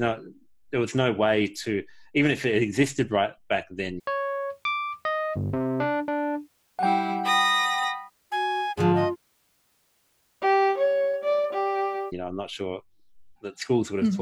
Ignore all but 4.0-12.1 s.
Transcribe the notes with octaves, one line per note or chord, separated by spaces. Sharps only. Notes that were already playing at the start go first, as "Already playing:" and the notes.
C#5
D6
D#5
G1
C3
D4
D4
G3 E4 F#5 G5
B5 D#6 A#6
F#4 G#5
G#2 D3 F3 F4 G#4
D#5
G4
C#5
D5
G4